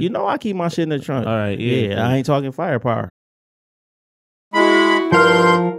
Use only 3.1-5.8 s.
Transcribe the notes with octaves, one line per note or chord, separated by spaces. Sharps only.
G#3 E4 F#4 B5
G2 F3 A#4 F5 C6 F6 G6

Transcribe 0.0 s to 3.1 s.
You know I keep my shit in the trunk. All right, yeah. I ain't talking firepower.